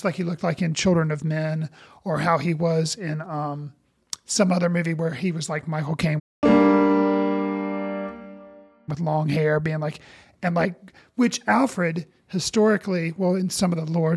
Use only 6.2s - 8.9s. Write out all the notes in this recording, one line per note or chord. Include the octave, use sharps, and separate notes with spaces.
G3 A#3 D4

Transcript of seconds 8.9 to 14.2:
with long hair, being like, and like, which Alfred historically, well, in some of the lore